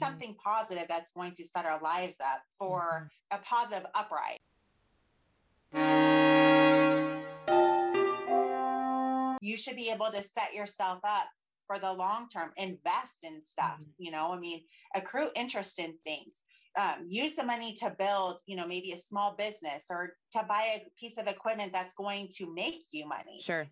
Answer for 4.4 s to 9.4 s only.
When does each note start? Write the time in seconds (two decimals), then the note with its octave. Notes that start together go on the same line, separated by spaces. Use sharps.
5.75 D#3 C#4
7.48 F4 D#5 G5 A5
7.94 G4
8.27 C4 G4 F5 F#5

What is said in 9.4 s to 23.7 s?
You should be able to set yourself up for the long term, invest in stuff, Mhm. you know, I mean, accrue interest in things. Um, use the money to build, you know, maybe a small business or to buy a piece of equipment that's going to make you money, Sure.